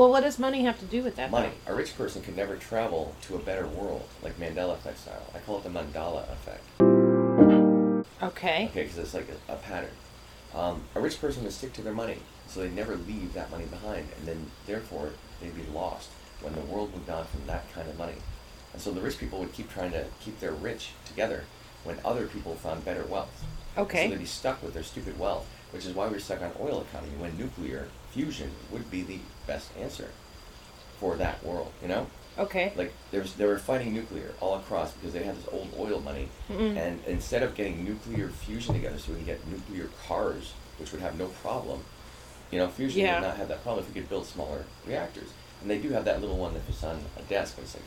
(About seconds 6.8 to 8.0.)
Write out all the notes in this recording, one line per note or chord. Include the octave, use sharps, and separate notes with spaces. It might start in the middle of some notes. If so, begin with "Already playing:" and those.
Already playing: A#2 G3 C4 E4 G4
G3 A#3 D#4